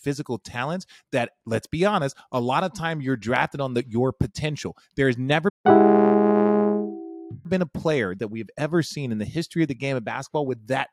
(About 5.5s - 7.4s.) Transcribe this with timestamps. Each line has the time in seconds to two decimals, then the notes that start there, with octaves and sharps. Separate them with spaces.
5.66 G#3 E4 G4 F#5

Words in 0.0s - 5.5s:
physical talents that let's be honest, a lot of time you're drafted on the your potential. There has never